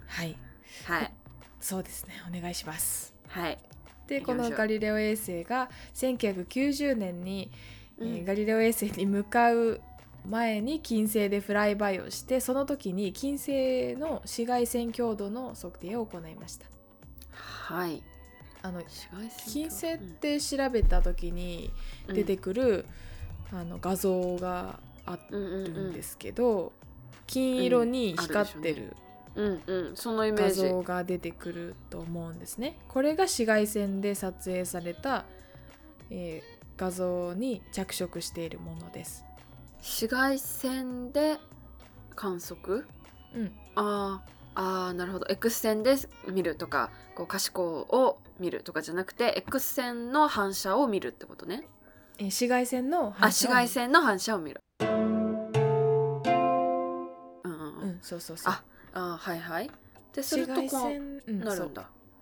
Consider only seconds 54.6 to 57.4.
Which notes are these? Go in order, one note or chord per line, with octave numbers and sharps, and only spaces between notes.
F#2 A3 E4
C#3 A4
C4 F4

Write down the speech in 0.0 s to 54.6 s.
はい。はい。そうですね。お願いします。はい、でこのガリレオ衛星が1990年に、えーうん。ガリレオ衛星に向かう前に金星でフライバイをしてその時に金星の紫外線強度の測定を行いました。はいあの紫外線金星って調べた時に出てくる、あの画像があうんうんるうんんですけど、金色に光ってるうんうんそのイメ画ージ。像が出てくると思うんですね。これが紫外線で撮影された、えー画像に着色しているものです。紫外線で観測？うん、あーあーなるほど。X 線で 見るとかこう可視光を見るとかじゃなくて X 線の反射を見るってことね。えー紫外線のあ反射を紫外線の反射を見る。